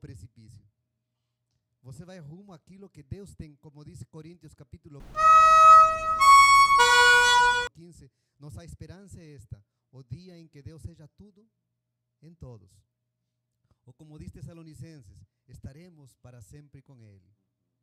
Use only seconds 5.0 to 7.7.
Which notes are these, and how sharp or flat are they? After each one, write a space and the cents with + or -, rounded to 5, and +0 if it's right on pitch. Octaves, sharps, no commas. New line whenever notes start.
D#5 +45
C#6 +0
B4 -25